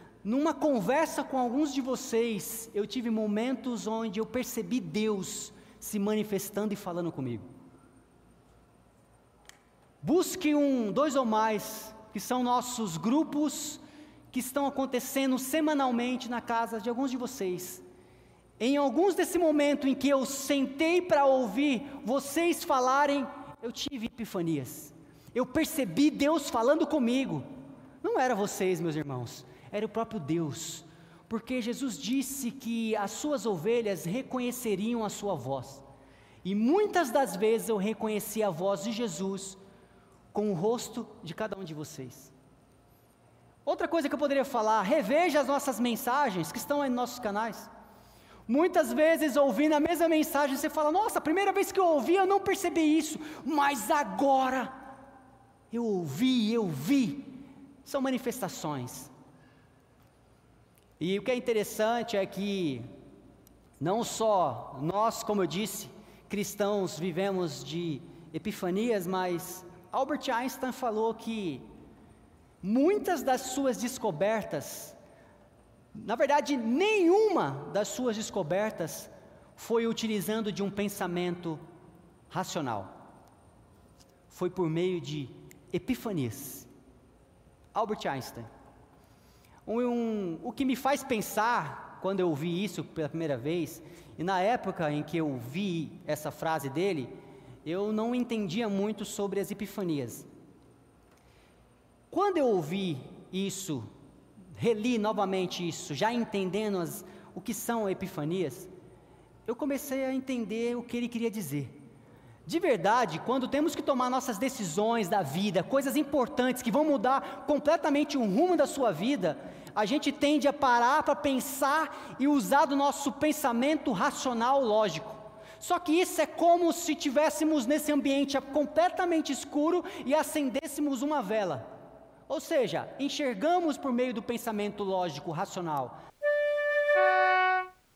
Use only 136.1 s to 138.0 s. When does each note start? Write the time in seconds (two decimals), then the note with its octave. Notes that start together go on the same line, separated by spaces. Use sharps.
136.24 D5
136.96 F#4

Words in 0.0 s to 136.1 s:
numa conversa com alguns de vocês, eu tive momentos onde eu percebi Deus se manifestando e falando comigo. Busque um, dois ou mais, que são nossos grupos que estão acontecendo semanalmente na casa de alguns de vocês. Em alguns desse momento em que eu sentei para ouvir vocês falarem, eu tive epifanias. Eu percebi Deus falando comigo. Não era vocês, meus irmãos era o próprio Deus, porque Jesus disse que as suas ovelhas reconheceriam a sua voz, e muitas das vezes eu reconheci a voz de Jesus com o rosto de cada um de vocês. Outra coisa que eu poderia falar, reveja as nossas mensagens que estão nos nossos canais. Muitas vezes ouvindo a mesma mensagem, você fala: Nossa, a primeira vez que eu ouvi eu não percebi isso, mas agora eu ouvi, eu vi. São manifestações. E o que é interessante é que não só nós, como eu disse, cristãos vivemos de epifanias, mas Albert Einstein falou que muitas das suas descobertas, na verdade, nenhuma das suas descobertas foi utilizando de um pensamento racional. Foi por meio de epifanias. Albert Einstein. Um, um, o que me faz pensar, quando eu ouvi isso pela primeira vez, e na época em que eu vi essa frase dele, eu não entendia muito sobre as epifanias. Quando eu ouvi isso, reli novamente isso, já entendendo as, o que são epifanias, eu comecei a entender o que ele queria dizer. De verdade, quando temos que tomar nossas decisões da vida, coisas importantes que vão mudar completamente o rumo da sua vida, a gente tende a parar para pensar e usar do nosso pensamento racional lógico. Só que isso é como se estivéssemos nesse ambiente completamente escuro e acendêssemos uma vela. Ou seja, enxergamos por meio do pensamento lógico, racional.